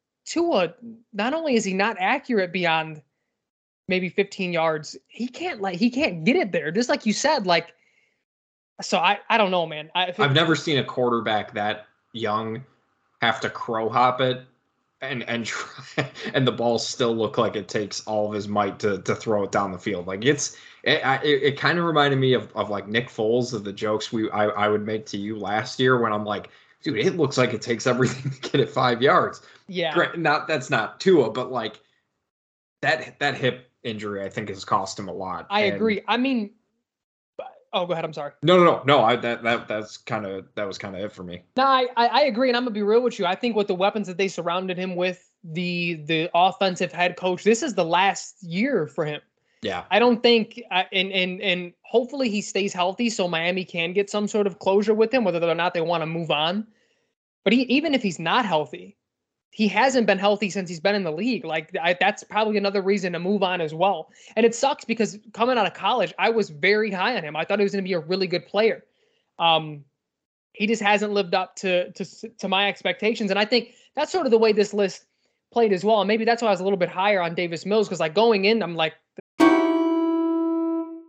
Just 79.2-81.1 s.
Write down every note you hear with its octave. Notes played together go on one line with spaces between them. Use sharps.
D#4 E4 F#4 G4 C#5